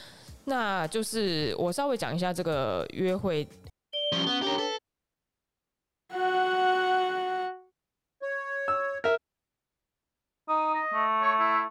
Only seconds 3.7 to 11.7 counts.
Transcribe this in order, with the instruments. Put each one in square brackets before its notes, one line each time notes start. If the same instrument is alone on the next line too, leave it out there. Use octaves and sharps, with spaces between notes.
[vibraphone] D5 [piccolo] G7
[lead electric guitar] F3 G3 [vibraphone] C#4
[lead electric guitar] B3
[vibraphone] D4 C#5 G5 [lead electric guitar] G4 A#4
[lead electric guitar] A4 [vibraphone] B4 A5
[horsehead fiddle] F#4 F#5
[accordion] C#5
[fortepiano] E6
A#4 E5
[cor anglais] D#4 [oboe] D#6
[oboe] D#5
[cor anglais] A3
[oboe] C#5
E4